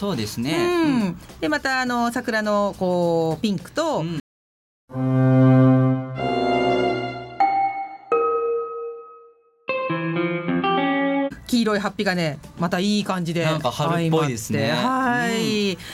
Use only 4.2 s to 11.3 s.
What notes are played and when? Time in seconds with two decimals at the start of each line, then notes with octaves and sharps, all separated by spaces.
4.94 C3 C4
6.17 C2 B2 F5
7.40 G5
8.12 A#4
9.69 C5
9.90 E3
10.16 F3
10.48 F2
10.64 G4
10.77 C#4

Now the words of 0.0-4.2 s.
そうですね。うん、でまたあの桜のこうピンクと